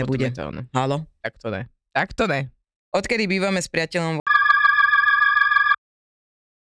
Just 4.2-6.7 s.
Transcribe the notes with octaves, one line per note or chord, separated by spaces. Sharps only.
D6 G#6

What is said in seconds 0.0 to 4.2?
nebude. to. Halo? Tak to ne. Tak to ne. Odkedy bývame s priateľom